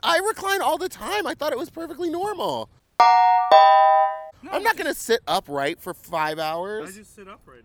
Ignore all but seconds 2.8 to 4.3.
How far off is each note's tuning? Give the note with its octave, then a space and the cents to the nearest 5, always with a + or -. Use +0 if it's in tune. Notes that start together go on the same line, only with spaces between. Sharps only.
F#5 -15 A#5 +0 D6 +0
D#5 +20 G5 +0 B5 +15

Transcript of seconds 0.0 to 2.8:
I recline all the time. I thought it was perfectly normal.